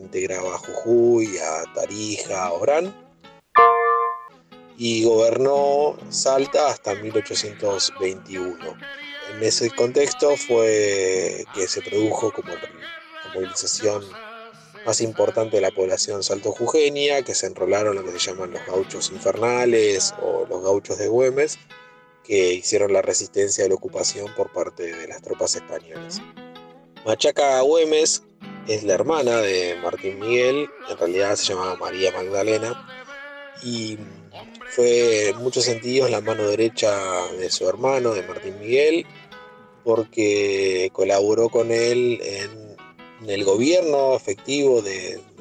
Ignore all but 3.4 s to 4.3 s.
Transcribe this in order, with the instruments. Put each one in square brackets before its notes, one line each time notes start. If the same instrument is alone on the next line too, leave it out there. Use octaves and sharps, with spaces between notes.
[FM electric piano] A#4 F5 C6 D6 A6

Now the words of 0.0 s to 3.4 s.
integraba a Jujuy, a Tarija, a Orán,